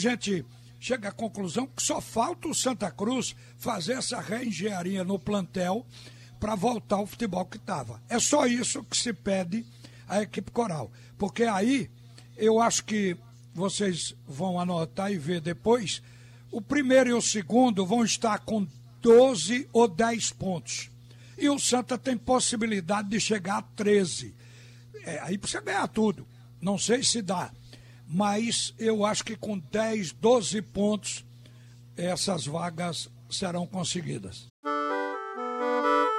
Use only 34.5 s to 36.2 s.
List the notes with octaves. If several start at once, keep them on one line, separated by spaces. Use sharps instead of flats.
D4 A4
G4 B4
A4
B3 A4
D4 B4
A4 B4